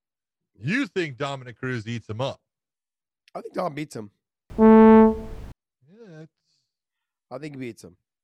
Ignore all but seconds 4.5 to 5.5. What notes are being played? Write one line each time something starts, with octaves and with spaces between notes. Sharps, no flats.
A3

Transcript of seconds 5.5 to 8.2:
Yeah, it's, I think he beats him.